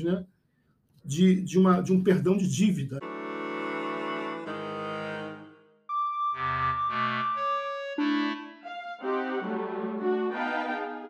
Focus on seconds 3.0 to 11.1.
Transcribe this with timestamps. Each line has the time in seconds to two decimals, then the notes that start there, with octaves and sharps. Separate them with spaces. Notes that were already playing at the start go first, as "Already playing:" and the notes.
3.01 E3 F#3 A3 D4
4.46 G#2 D#3 E3 G#3
5.89 D6
6.34 E2 C3
6.89 B2 A3
7.35 C#5
7.98 A3 D4 E4
8.65 F5
9.02 C4 D#4 G4 F#5
9.42 F#3 G3 A3
9.99 A3 D4 F#4
10.33 B3 D#4 B4 F5 G5 A5
10.73 G#4